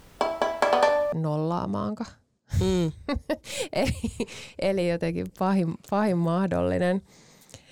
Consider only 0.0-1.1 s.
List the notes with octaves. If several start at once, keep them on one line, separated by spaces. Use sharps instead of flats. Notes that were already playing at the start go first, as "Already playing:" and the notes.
E4 E5
E4
E4 D5
B3
D4